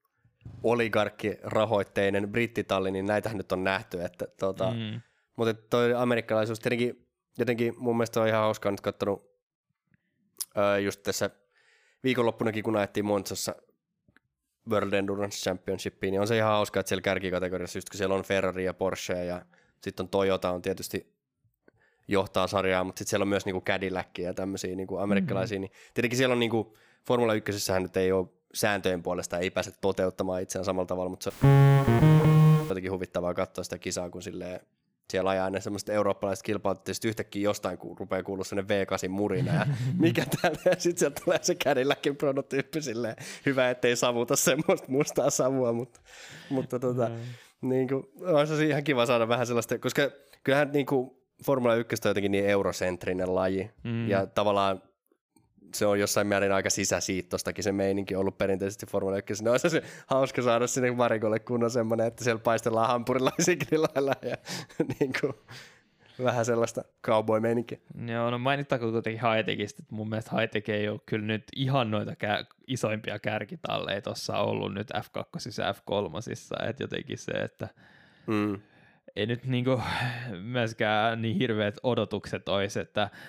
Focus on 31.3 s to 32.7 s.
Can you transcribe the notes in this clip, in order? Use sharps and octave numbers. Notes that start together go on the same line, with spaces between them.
C#3
A#2
D#3
D#3